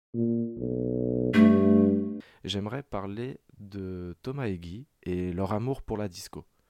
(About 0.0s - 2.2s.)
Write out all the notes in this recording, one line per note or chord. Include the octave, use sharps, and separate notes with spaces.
A#2
B1
G2 A3